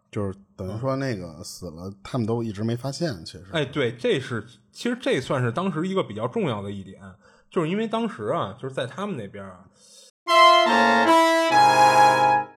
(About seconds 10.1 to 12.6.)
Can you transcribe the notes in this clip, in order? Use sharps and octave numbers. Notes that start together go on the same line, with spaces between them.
F4 E5 C6
A2 A#3 C#4 C5 A5 A#5
E4
G#2 C3 E4 A#4 G#5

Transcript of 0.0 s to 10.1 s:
就是等于说那个死了，他们都一直没发现，其实，哎，对，这是其实这算是当时一个比较重要的一点，就是因为当时啊，就是在他们那边啊，